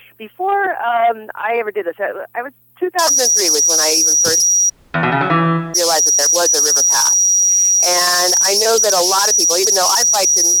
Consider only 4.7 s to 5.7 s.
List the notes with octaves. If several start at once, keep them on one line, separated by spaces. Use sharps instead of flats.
E2
B2
C#3
F#3
E3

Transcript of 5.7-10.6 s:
realized that there was a river path. And I know that a lot of people, even though I've biked in